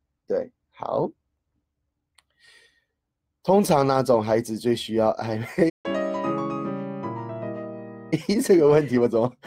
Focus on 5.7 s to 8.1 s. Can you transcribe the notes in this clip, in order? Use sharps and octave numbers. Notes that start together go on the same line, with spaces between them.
G3 C#4 E4 C#5
D#5
B5
C#3 E3 G#3 C#4 E4 D#6
C#6
D#6
C#3 G3 C#4
A#2 A#3 E4 B5
A#5
E5
G3 A#3 E4 D#5
D#5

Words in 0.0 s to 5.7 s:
对，好。通常哪种孩子最需要爱？